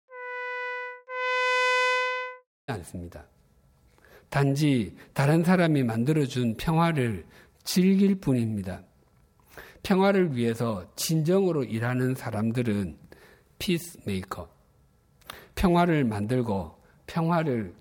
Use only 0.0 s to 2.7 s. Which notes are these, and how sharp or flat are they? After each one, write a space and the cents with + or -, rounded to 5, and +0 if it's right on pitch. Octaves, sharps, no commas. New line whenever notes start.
B4 +10
B4 +35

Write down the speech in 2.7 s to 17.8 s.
않습니다. 단지 다른 사람이 만들어준 평화를 즐길 뿐입니다. 평화를 위해서 진정으로 일하는 사람들은 피스메이커, 평화를 만들고 평화를